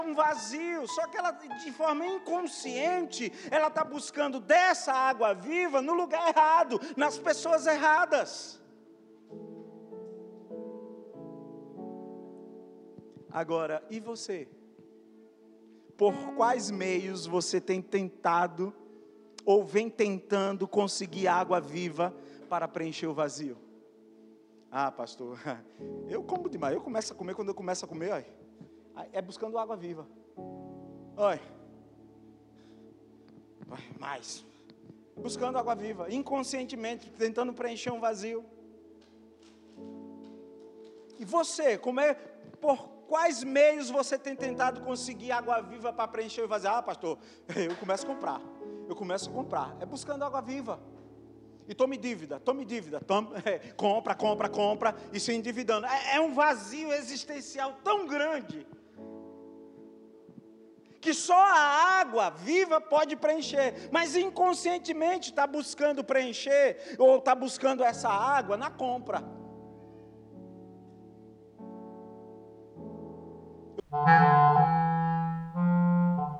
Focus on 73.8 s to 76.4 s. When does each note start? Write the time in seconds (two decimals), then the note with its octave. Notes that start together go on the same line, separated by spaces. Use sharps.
73.92 D3
74.06 E3
74.19 D3
74.50 D3
74.57 E3
75.53 F3
76.18 D3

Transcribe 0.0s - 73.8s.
um vazio, só que ela, de forma inconsciente, ela está buscando dessa água viva no lugar errado, nas pessoas erradas. Agora, e você? Por quais meios você tem tentado ou vem tentando conseguir água viva para preencher o vazio? Ah, pastor, eu como demais. Eu começo a comer, quando eu começo a comer, ó, é buscando água viva. Olha. Mais. Buscando água viva, inconscientemente, tentando preencher um vazio. E você, como é, por quais meios você tem tentado conseguir água viva para preencher o vazio? Ah, pastor, eu começo a comprar. Eu começo a comprar. É buscando água viva. E tome dívida, tome dívida, tome, é, compra, compra, compra e se endividando. É, é um vazio existencial tão grande que só a água viva pode preencher, mas inconscientemente está buscando preencher ou está buscando essa água na compra. Eu